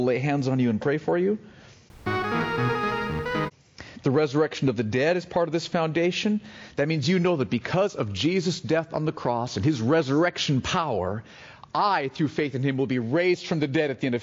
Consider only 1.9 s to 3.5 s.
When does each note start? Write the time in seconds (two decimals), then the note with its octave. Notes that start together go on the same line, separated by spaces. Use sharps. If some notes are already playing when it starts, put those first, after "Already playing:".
2.06 G#2 F#4
2.24 G#4
2.31 E3 A#3
2.41 A#4
2.58 B2 G#4
2.69 A#4
2.75 G#4
2.83 G#3
2.92 A#4
3.09 D#2
3.25 B4
3.35 D#3 G#3